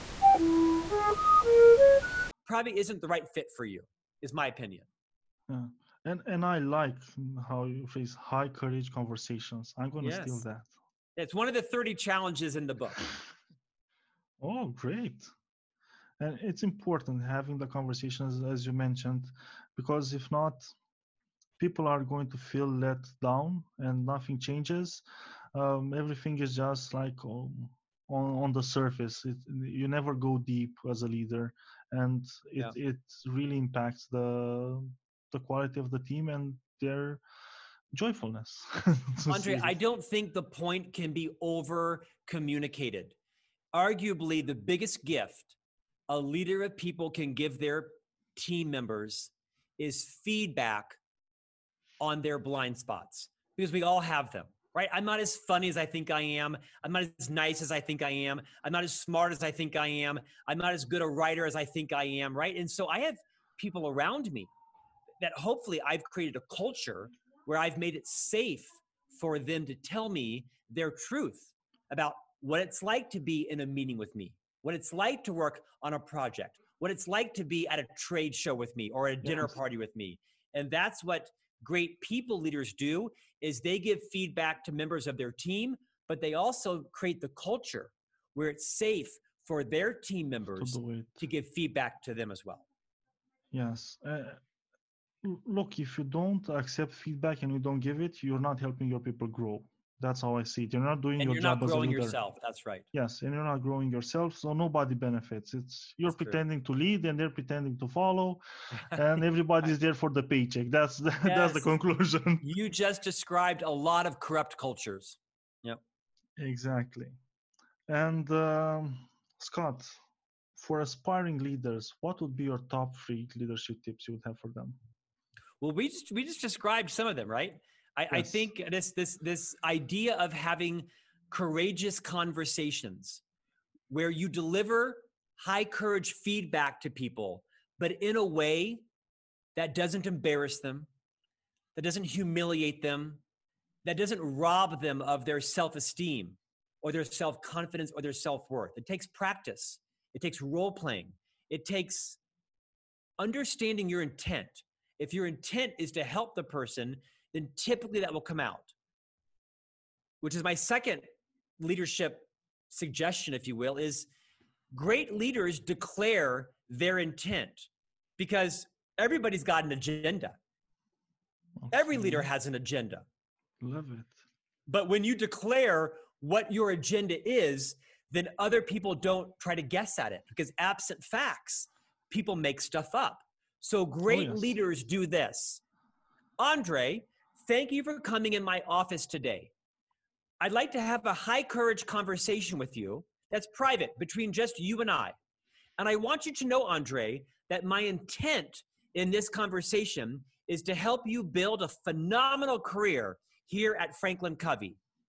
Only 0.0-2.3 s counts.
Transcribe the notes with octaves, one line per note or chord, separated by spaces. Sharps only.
G5
E4
G#4
D#6
A#4
C#5
F#6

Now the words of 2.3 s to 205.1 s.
probably isn't the right fit for you is my opinion yeah. and and i like how you face high courage conversations i'm going to yes. steal that it's one of the 30 challenges in the book oh great and it's important having the conversations as you mentioned because if not people are going to feel let down and nothing changes um, everything is just like um, on, on the surface. It, you never go deep as a leader, and it yeah. it really impacts the the quality of the team and their joyfulness. Andre, I don't think the point can be over communicated. Arguably, the biggest gift a leader of people can give their team members is feedback on their blind spots because we all have them right? I'm not as funny as I think I am. I'm not as nice as I think I am. I'm not as smart as I think I am. I'm not as good a writer as I think I am, right? And so I have people around me that hopefully I've created a culture where I've made it safe for them to tell me their truth about what it's like to be in a meeting with me, what it's like to work on a project, what it's like to be at a trade show with me or a dinner yes. party with me. And that's what great people leaders do is they give feedback to members of their team but they also create the culture where it's safe for their team members to, to give feedback to them as well yes uh, look if you don't accept feedback and you don't give it you're not helping your people grow That's how I see it. You're not doing and your you're job not as a growing leader. yourself. That's right. Yes, and you're not growing yourself, so nobody benefits. It's you're That's true. pretending to lead, and they're pretending to follow, and everybody's there for the paycheck. That's the, that's the conclusion. You just described a lot of corrupt cultures. Yep. Exactly. And um, Scott, for aspiring leaders, what would be your top three leadership tips you would have for them? Well, we just we just described some of them, right? I, I think this this this idea of having courageous conversations where you deliver high courage feedback to people, but in a way that doesn't embarrass them, that doesn't humiliate them, that doesn't rob them of their self-esteem or their self-confidence or their self-worth. It takes practice. It takes role playing. It takes understanding your intent. If your intent is to help the person, then typically that will come out. Which is my second leadership suggestion, if you will, is great leaders declare their intent because everybody's got an agenda. Every leader has an agenda. Love it. But when you declare what your agenda is, then other people don't try to guess at it because absent facts, people make stuff up. So great oh, yes. leaders do this. Andre, thank you for coming in my office today. I'd like to have a high courage conversation with you that's private between just you and I. And I want you to know, Andre, that my intent in this conversation is to help you build a phenomenal career here at Franklin Covey.